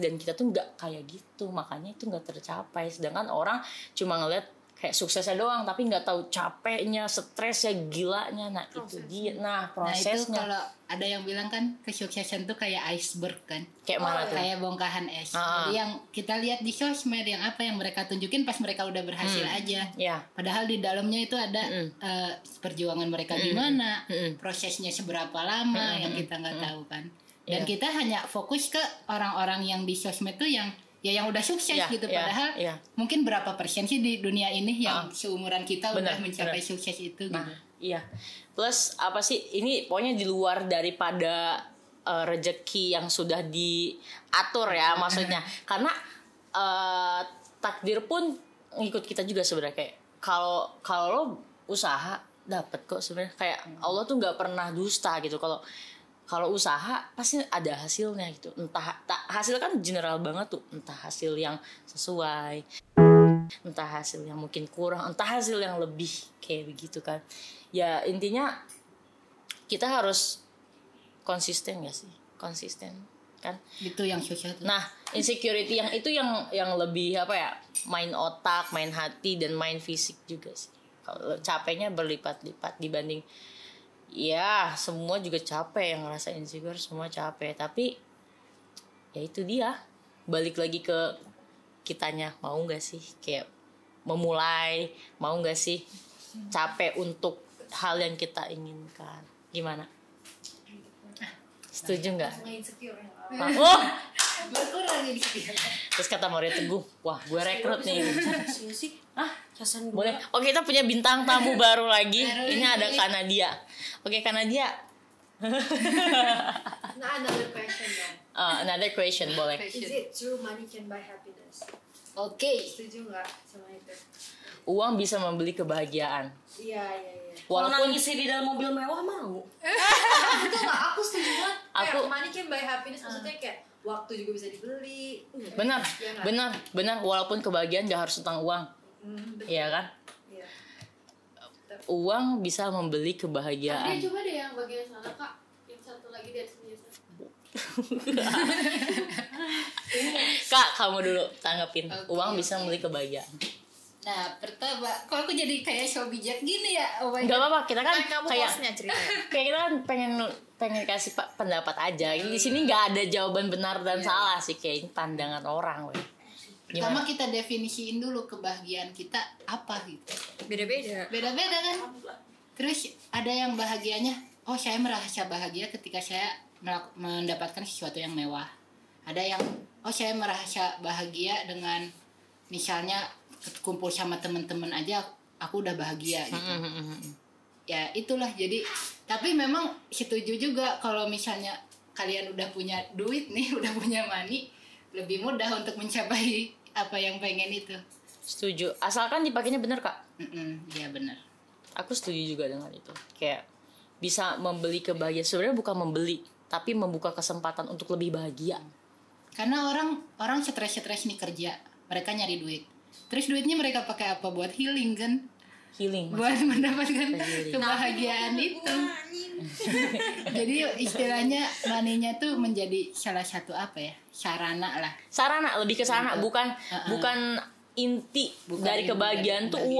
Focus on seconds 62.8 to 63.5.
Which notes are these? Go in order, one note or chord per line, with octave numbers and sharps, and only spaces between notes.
E3 G#4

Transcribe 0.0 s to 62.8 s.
Dan kita tuh nggak kayak gitu. Makanya itu nggak tercapai. Sedangkan orang cuma ngeliat kayak suksesnya doang tapi nggak tahu capeknya stresnya gilanya nah itu dia nah Nah itu prosesnya kalau ada yang bilang kan kesuksesan tuh kayak iceberg kan. kayak mana tuh Kayak bongkahan es. Ah. Jadi yang kita lihat di sosmed yang apa yang mereka tunjukin pas mereka udah berhasil aja. ya Padahal di dalamnya itu ada eh, perjuangan mereka gimana, Mm-mm. prosesnya seberapa lama yang kita nggak tahu kan. Dan Iya. kita hanya fokus ke orang-orang yang di sosmed tuh yang ya yang udah sukses Iya, gitu. iya, Padahal iya. mungkin berapa persen sih di dunia ini yang seumuran kita Benar, udah mencapai benar. sukses itu Nah, gitu. iya. Plus apa sih? Ini pokoknya di luar daripada eh, rezeki yang sudah diatur ya maksudnya. Karena eh, takdir pun ngikut kita juga sebenarnya kayak kalau kalau lo usaha dapat kok sebenarnya kayak Allah tuh nggak pernah dusta gitu kalau kalau usaha pasti ada hasilnya gitu entah tak hasil kan general banget tuh entah hasil yang sesuai